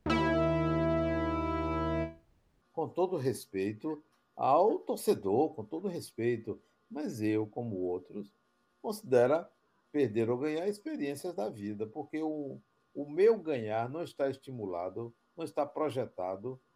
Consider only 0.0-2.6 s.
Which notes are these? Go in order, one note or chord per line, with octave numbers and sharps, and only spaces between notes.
D#2 E4